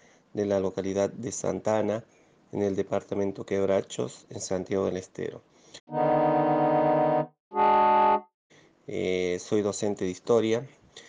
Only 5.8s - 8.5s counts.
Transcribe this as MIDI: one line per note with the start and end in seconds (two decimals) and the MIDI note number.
5.90 7.20 50
5.90 7.20 51
5.90 7.20 59
5.90 7.20 63
7.54 8.15 56
7.54 8.15 62
7.54 8.15 66
7.54 8.15 68